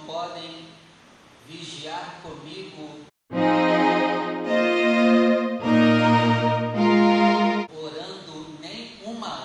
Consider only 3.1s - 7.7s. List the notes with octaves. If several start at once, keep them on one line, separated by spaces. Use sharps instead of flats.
F3 C4 D#4 G#4 D#5
A#3 F4 C5 D#5
A#2 A#3 D#4 A#4 D#5
G#3 F4 A#4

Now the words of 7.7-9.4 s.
orando nem uma